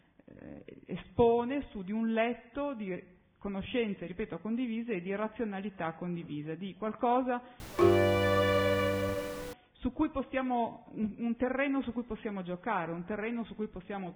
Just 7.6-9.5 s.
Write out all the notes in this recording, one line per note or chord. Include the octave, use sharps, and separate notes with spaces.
D2 G2 F4 G4 B4 D5